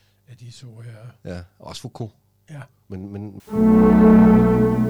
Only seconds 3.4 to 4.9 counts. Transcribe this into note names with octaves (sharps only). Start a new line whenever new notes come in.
B1 A3